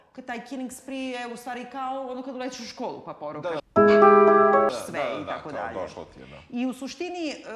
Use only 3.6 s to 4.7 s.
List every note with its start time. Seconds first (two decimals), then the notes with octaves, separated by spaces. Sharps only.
3.76 G#3 E4
4.02 G4
4.27 E4
4.53 C#5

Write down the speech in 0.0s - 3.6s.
taj killing spree je u stvari kao ono kad ulećeš u školu pa porukaš Da,